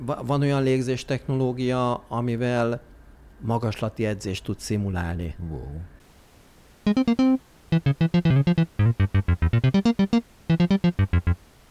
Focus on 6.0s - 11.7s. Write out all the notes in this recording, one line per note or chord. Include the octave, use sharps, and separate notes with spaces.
G#3
C4
A#3
C4
E3
C#3
E3
F3
E3
C3
C#3
F3
E3
G#2
A#2
G2
G2
F2
E2
A#2
C3
G3
A#3
G3
A#3
E3
F3
G3
F3
G2
F2
F2